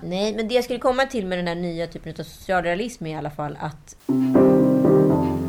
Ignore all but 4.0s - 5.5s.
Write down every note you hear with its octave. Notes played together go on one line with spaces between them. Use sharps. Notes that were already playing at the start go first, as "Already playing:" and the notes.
C3
D#3 G3 C4 G4
C3
D#3 G3 C4 G4
F2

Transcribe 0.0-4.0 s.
Nej, men det jag skulle komma till med den här nya typen av socialrealism är i alla fall att